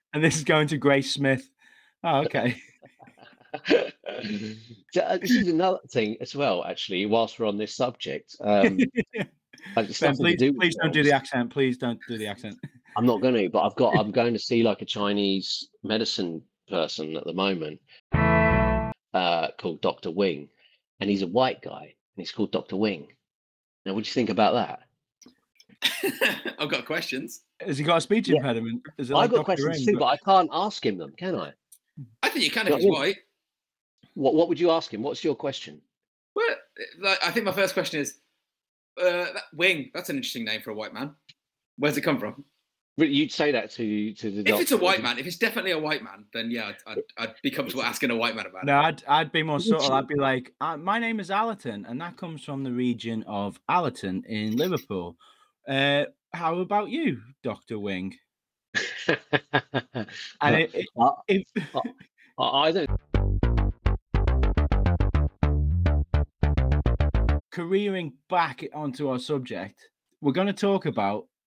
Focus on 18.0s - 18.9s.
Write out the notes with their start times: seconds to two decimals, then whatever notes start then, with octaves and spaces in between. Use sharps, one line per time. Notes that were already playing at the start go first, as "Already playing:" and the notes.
18.14 E2 C#3 E3 A3 E5
18.50 B1 F#3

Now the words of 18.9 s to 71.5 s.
uh, called Doctor Wing, and he's a white guy, and he's called Doctor Wing. Now, what do you think about that? I've got questions. has he got a speech Yeah. impediment is it I've like got Dr. questions Ring, too, but I can't ask him them, can I? I think you can if he's white. What What would you ask him? What's your question? Well, like, I think my first question is, uh, that wing. That's an interesting name for a white man. Where's it come from? But You'd say that to to the. If it's a white man, if it's definitely a white man, then yeah, I'd, I'd, I'd be comfortable asking a white man about it. no i'd, I'd be more Would subtle i'd be like uh, my name is allerton and that comes from the region of allerton in liverpool uh how about you dr wing and it, it- Uh, if, I I don't. Careering back onto our subject, we're going to talk about